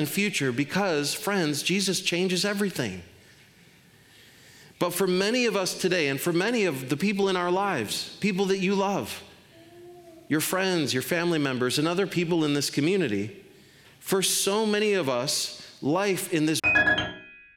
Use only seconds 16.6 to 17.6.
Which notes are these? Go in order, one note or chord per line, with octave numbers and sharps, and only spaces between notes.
D#7
G#6
G#6
G7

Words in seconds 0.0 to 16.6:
and future because, friends, Jesus changes everything. But for many of us today, and for many of the people in our lives, people that you love, your friends, your family members, and other people in this community, for so many of us, life in this